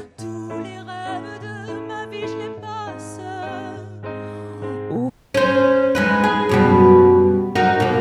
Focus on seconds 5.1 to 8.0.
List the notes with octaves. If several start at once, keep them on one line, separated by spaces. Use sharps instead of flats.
C#4 C5
G#3 D#4 B4
G#4
F#2 B2 G3
D#4 F#4 A#4
B2 A#3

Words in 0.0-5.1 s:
Tous les rêves de ma vie, je les passe au